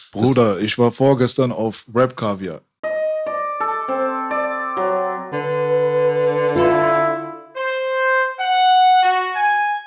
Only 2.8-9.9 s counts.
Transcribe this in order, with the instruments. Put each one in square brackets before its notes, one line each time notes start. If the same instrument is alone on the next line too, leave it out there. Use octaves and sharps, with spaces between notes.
[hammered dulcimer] D#5
D5
A4
C4
D5
F#3
[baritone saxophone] D3 [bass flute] B4
[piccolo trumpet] E4 [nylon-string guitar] F4 A4
[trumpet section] C5
F#5
F#4
G#5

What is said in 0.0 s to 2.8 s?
Bruder, ich war vorgestern auf Rap Caviar.